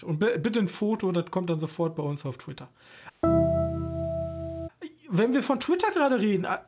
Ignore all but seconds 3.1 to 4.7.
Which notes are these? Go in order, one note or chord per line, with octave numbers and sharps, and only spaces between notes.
E2 C3 E3 G3 E4 E5